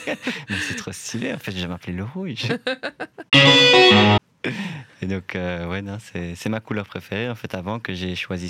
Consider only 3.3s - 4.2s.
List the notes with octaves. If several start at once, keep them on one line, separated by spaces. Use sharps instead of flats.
C#3
B4
F#4
G#2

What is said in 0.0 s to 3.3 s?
Mais c'est trop stylé. En fait, je vais m'appeler le rouge.